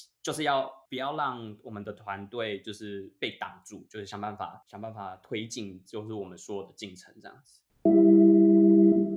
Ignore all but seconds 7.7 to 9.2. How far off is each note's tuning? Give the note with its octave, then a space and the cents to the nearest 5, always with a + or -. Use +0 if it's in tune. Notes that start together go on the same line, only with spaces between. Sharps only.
G3 +20 E4 +5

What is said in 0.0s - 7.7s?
就是要不要让我们的团队就是被挡住，就是想办法想办法推进，就是我们所有的进程这样子。